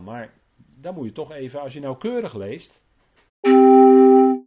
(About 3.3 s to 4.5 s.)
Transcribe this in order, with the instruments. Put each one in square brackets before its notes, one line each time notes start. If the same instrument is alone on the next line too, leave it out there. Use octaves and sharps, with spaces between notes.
[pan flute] C4 [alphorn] G4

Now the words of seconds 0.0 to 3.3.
Maar dan moet je toch even, als je nauwkeurig leest,